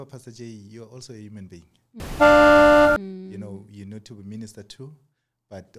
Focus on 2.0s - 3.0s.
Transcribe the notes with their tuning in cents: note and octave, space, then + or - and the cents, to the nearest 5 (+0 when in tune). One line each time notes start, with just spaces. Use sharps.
D4 +15 F5 +0